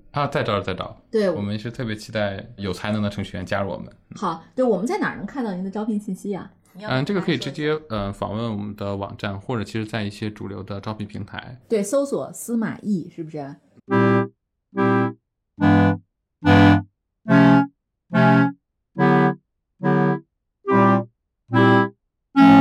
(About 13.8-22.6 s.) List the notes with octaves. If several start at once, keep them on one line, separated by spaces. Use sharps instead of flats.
A#2 G3 C4 E4 G4
A#2 G3 C4 E4 G4
G2 E3 G#3 B3 D4
G2 E3 G#3 B3 D4
C3 F3 A3 C#4
C3 F3 A3 C#4
D3 F#3 B3 E4 G4
D3 F#3 B3 E4 G4
A#2 G3 C4 E4 G4
A#2 G3 C4 E4 G4
A2 F3 A3 C#4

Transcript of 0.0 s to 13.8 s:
啊，在招，在招。对，我们是特别期待有才能的程序员加入我们。好，对，我们在哪儿能看到您的招聘信息啊？嗯，这个可以直接呃访问我们的网站，或者其实在一些主流的招聘平台，对，搜索司马懿，是不是？